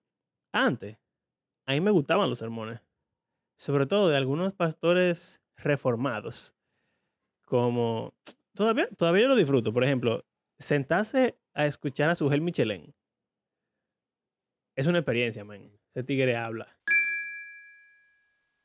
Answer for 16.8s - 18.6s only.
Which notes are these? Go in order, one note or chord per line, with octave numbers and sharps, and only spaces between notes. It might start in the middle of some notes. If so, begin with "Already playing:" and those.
G#6 D7